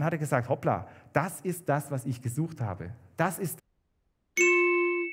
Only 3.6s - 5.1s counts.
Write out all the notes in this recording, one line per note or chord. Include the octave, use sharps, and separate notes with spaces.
F4 C#7 E7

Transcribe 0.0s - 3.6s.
hat er gesagt, hoppla, das ist das, was ich gesucht habe. Das ist